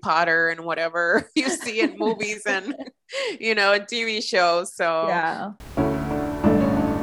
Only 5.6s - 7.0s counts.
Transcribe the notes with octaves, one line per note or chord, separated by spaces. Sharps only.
D2 D3 A3 C#4 E4
D4
A1 G2 D3 A3 D4
C#4
D4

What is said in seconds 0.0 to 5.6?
Potter and whatever you see in movies and you know and TV shows. So yeah.